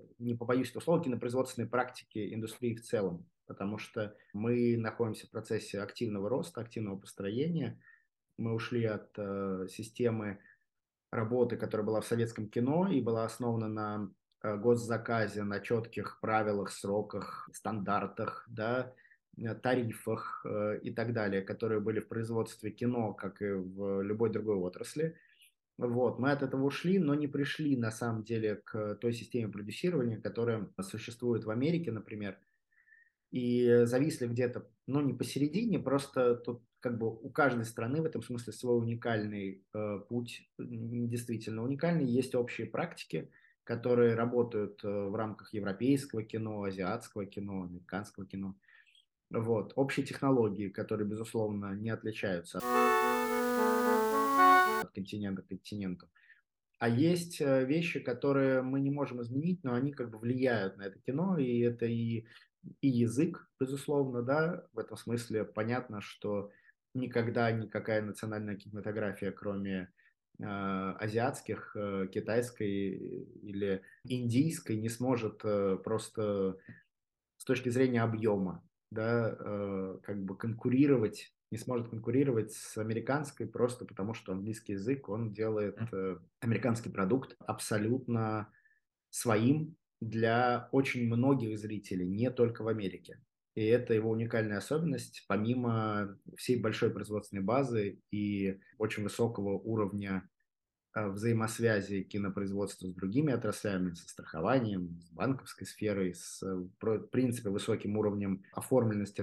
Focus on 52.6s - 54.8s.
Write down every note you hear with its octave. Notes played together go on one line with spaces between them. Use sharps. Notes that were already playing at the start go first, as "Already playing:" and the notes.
Already playing: B3 F#4
A4 A5
B3
B3
A3
A3
C#4
F#4 F#5
A3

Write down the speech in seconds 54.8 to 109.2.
от континента к континенту. А есть э, вещи, которые мы не можем изменить, но они как бы влияют на это кино, и это и, и язык, безусловно, да, в этом смысле понятно, что никогда никакая национальная кинематография, кроме азиатских, э, китайской или индийской, не сможет э, просто с точки зрения объема, да, э, как бы конкурировать не сможет конкурировать с американской просто потому, что английский язык, он делает э, американский продукт абсолютно своим для очень многих зрителей, не только в Америке. И это его уникальная особенность, помимо всей большой производственной базы и очень высокого уровня Э, взаимосвязи кинопроизводства с другими отраслями, со страхованием, с банковской сферой, с, э, в принципе, высоким уровнем оформленности